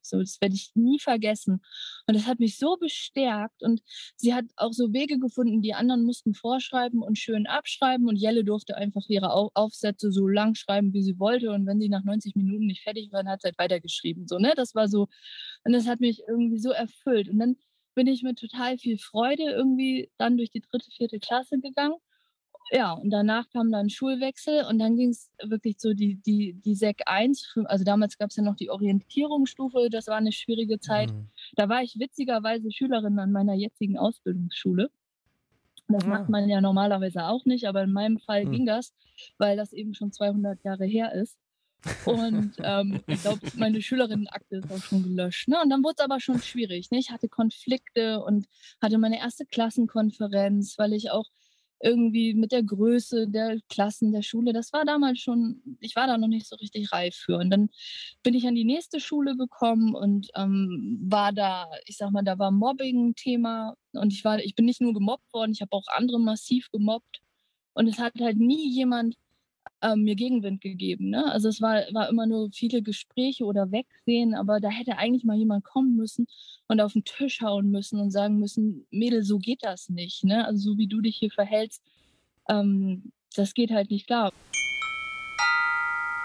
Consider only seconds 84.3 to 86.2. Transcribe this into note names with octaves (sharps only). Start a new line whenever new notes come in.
C#7 D7 G7
E6
G#5 A#5 D#6 F6 B6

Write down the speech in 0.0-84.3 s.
So, das werde ich nie vergessen. Und das hat mich so bestärkt und sie hat auch so Wege gefunden, die anderen mussten vorschreiben und schön abschreiben und Jelle durfte einfach ihre Aufsätze so lang schreiben, wie sie wollte. Und wenn sie nach 90 Minuten nicht fertig waren, hat sie halt weitergeschrieben. So, ne? Das war so, und das hat mich irgendwie so erfüllt. Und dann bin ich mit total viel Freude irgendwie dann durch die dritte, vierte Klasse gegangen ja, und danach kam dann Schulwechsel und dann ging es wirklich so die, die, die SEC 1, also damals gab es ja noch die Orientierungsstufe, das war eine schwierige Zeit. Mhm. Da war ich witzigerweise Schülerin an meiner jetzigen Ausbildungsschule. Das mhm. macht man ja normalerweise auch nicht, aber in meinem Fall mhm. ging das, weil das eben schon 200 Jahre her ist. Und ähm, ich glaube, meine Schülerinnenakte ist auch schon gelöscht. Ne? Und dann wurde es aber schon schwierig. Ne? Ich hatte Konflikte und hatte meine erste Klassenkonferenz, weil ich auch irgendwie mit der Größe der Klassen der Schule, das war damals schon, ich war da noch nicht so richtig reif für. Und dann bin ich an die nächste Schule gekommen und ähm, war da, ich sag mal, da war Mobbing ein Thema und ich war, ich bin nicht nur gemobbt worden, ich habe auch andere massiv gemobbt. Und es hat halt nie jemand ähm, mir Gegenwind gegeben. Ne? Also es war, war immer nur viele Gespräche oder Wegsehen, aber da hätte eigentlich mal jemand kommen müssen und auf den Tisch hauen müssen und sagen müssen, Mädel, so geht das nicht. Ne? Also so wie du dich hier verhältst, ähm, das geht halt nicht klar.